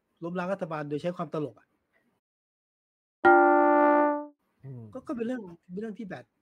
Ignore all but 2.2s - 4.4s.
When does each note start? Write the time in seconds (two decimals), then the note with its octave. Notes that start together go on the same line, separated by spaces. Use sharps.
3.25 D4 F4 G5 F6